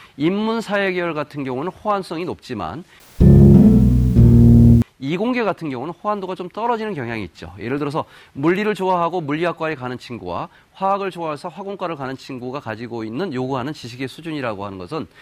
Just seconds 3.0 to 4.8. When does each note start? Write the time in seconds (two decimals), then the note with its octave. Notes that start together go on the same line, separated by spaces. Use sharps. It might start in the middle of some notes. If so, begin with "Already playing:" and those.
3.20 C#2 G2 F3 G#3
3.54 F#3 G#3 A3 B3
3.66 B1
4.16 A#1 D#2 A#2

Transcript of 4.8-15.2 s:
이공계 같은 경우는 호환도가 좀 떨어지는 경향이 있죠. 예를 들어서 물리를 좋아하고 물리학과에 가는 친구와 화학을 좋아해서 화공과를 가는 친구가 가지고 있는 요구하는 지식의 수준이라고 하는 것은